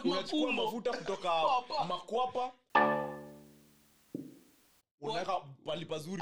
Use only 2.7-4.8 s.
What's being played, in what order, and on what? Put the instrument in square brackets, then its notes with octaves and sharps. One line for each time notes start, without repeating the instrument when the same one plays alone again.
[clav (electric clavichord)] D2 D5 G#5 A5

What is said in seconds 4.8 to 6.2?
unaweka pali pazuri.